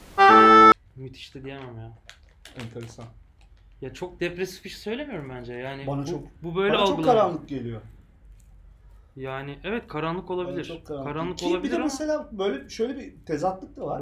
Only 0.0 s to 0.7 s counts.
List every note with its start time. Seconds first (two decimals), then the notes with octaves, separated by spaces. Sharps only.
0.18 G4
0.29 A2 A4